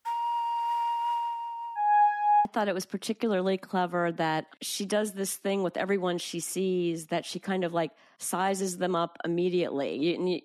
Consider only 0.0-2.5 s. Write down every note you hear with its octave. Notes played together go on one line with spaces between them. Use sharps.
A#5
G#5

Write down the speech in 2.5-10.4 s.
thought it was particularly clever that she does this thing with everyone she sees that she kind of like sizes them up immediately. You, you